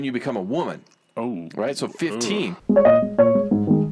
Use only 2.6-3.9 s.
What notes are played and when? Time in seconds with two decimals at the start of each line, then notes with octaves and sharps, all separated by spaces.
2.69 G#3
2.76 C#5
2.85 A#2 D#5
3.02 G#3
3.18 A#2 C#5
3.35 G#3
3.51 G#2
3.67 D#3 G#3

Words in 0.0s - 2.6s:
you become a woman. Oh. Right, so 15.